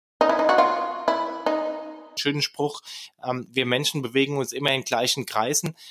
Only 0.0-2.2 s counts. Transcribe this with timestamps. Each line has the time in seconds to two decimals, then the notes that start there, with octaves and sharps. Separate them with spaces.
0.21 D#4
0.29 E4
0.39 D#4
0.49 F#4
0.58 F4
1.08 E4
1.46 D#4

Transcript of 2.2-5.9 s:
schönen Spruch, ähm, wir Menschen bewegen uns immer in gleichen Kreisen.